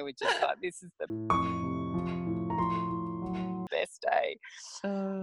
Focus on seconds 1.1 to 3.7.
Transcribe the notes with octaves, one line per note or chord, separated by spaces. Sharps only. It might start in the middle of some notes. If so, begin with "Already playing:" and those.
Already playing: A2
F2 C#6
C3
F3
A2
A#5
F3 C6
A2
F#3